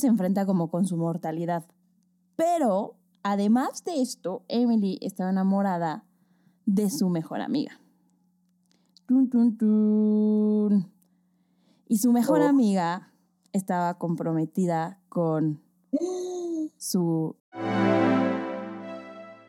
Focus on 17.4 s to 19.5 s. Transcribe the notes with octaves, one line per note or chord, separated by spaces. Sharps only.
A2 G3 C4 E4 F#5
E5